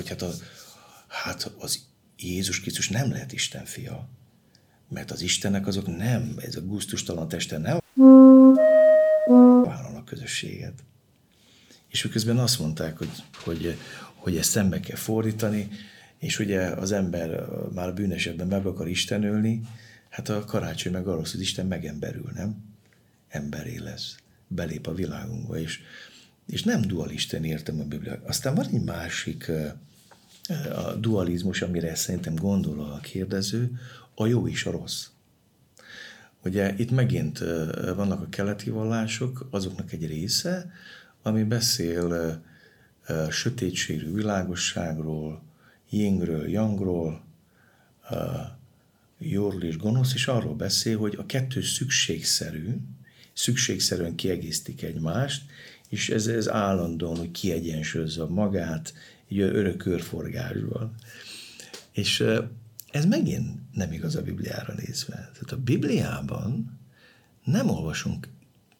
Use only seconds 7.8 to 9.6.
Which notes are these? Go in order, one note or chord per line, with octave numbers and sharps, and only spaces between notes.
C4
D#5
B3